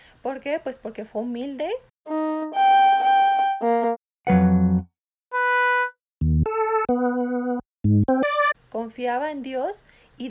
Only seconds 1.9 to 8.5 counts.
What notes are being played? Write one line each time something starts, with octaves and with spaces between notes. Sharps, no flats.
D#4
G5
G5
A#3
F2 F#3 B4 F#5
B4
D#2
A4
B3
G#2
C4
D5